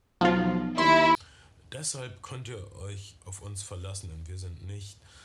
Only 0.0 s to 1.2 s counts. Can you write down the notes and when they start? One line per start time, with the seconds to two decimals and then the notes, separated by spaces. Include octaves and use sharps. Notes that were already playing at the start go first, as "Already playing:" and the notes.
0.21 B1 F3 F4
0.78 D#2 E4 C6